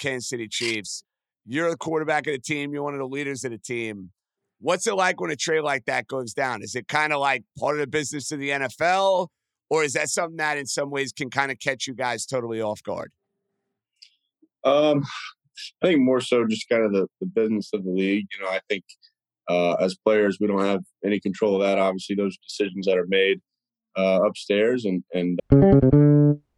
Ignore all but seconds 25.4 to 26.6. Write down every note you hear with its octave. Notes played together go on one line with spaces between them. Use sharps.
C#3
G3
C#3
C3
D3